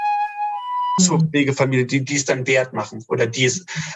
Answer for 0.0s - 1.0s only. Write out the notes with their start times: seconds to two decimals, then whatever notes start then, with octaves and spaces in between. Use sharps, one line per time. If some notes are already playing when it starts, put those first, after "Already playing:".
Already playing: G#5
0.51 B5